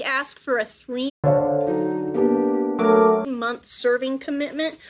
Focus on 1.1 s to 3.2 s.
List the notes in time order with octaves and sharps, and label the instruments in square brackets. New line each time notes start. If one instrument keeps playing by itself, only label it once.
[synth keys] D3 [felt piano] C5 C#5 F5
[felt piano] F#3 F#4 [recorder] D#4
[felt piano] A#3 B3 D4 [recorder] G4
[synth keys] F#3 D6 [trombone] A3 [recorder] A#4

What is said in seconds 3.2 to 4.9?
month serving commitment